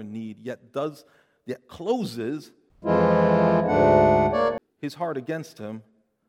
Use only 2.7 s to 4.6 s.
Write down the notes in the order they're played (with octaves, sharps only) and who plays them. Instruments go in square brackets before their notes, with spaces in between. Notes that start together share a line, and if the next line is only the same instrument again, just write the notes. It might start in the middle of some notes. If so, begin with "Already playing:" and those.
[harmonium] F2 E3 F3 G#3 E4 F4
D2 G#2 A3 D4 F#5
A#3 C#5 D5